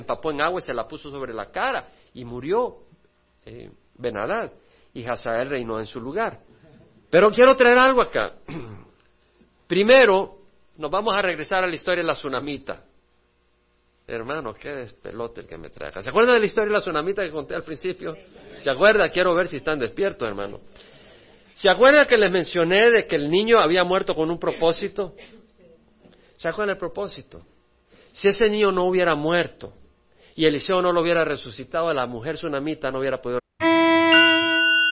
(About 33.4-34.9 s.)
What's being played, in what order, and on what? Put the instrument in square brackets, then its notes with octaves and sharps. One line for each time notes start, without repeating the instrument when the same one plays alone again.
[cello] E4
[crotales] F#6 F7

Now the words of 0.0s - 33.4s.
empapó en agua y se la puso sobre la cara y murió eh, Benadad. Y Hazael reinó en su lugar. Pero quiero traer algo acá. Primero, nos vamos a regresar a la historia de la tsunamita. Hermano, qué despelote el que me trae. ¿Se acuerdan de la historia de la tsunamita que conté al principio? ¿Se acuerda? Quiero ver si están despiertos, hermano. ¿Se acuerdan que les mencioné de que el niño había muerto con un propósito? ¿Se acuerdan el propósito? Si ese niño no hubiera muerto y Eliseo no lo hubiera resucitado, la mujer tsunamita no hubiera podido